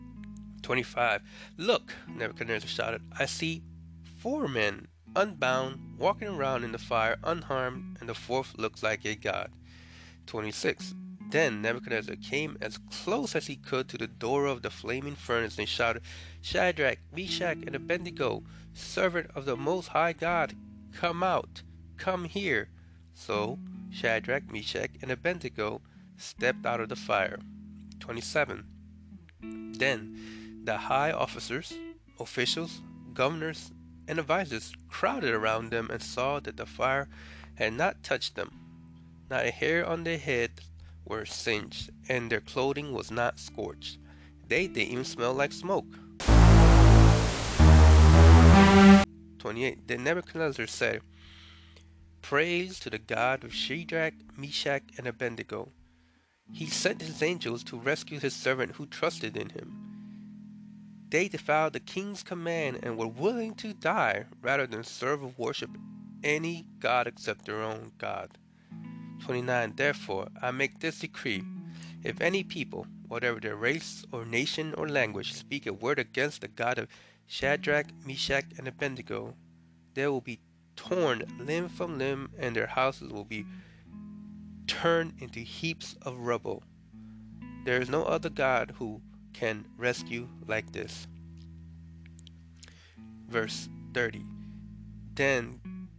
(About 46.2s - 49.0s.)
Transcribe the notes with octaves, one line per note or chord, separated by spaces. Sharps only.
A1
D#2
E2
G3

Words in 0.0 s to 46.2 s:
25. Look, Nebuchadnezzar shouted, I see four men, unbound, walking around in the fire unharmed, and the fourth looked like a god. 26. Then Nebuchadnezzar came as close as he could to the door of the flaming furnace and shouted, Shadrach, Meshach, and Abednego, servant of the Most High God, come out, come here. So Shadrach, Meshach, and Abednego stepped out of the fire. 27. Then the high officers, officials, governors, and the advisers crowded around them and saw that the fire had not touched them. Not a hair on their heads were singed, and their clothing was not scorched. They didn't even smell like smoke.